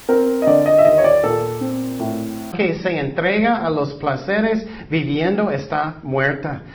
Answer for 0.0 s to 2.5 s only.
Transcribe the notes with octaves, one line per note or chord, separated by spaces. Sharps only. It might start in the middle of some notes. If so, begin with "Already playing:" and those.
C4 A#4
D#5
D3 D5
D#5
E5
D#2 D#5
C#5
D5
A#2 A4
C4
A2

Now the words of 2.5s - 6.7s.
que se entrega a los placeres viviendo está muerta.